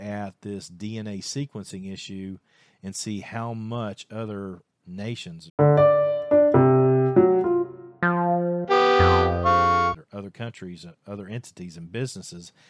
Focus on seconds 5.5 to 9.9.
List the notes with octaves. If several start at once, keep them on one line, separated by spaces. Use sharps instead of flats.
D3
D5
D4
C3
F#3
F4
F3
B3 G4
F2
F5 C#6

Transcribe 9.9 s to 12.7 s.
or other countries, uh, other entities and businesses